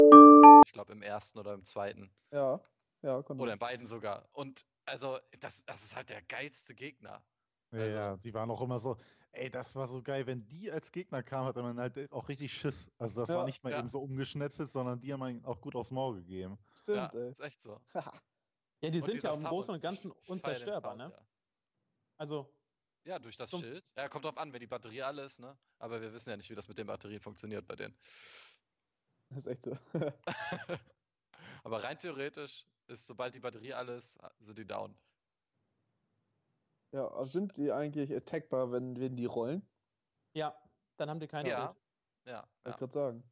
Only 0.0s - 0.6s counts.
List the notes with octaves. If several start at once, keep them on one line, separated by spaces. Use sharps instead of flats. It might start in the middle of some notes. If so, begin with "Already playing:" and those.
Already playing: D4 A4 D5
D4 D6
A5